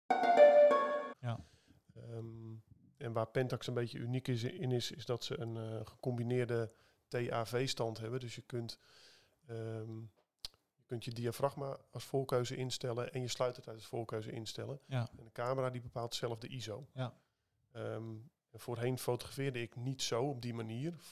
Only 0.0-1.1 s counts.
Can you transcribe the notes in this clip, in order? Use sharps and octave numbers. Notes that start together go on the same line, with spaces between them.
F#5
F5
D5
C#5